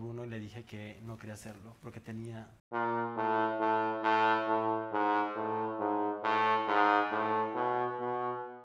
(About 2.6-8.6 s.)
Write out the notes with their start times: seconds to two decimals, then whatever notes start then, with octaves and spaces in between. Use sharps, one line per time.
2.72 A#2
3.16 A2
3.60 A2
4.03 A2
4.47 A2
4.92 G#2
5.35 A2
5.80 G#2
6.24 A2
6.68 G#2
7.11 A2
7.55 B2
8.00 B2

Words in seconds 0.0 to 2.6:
Bruno y le dije que no quería hacerlo porque tenía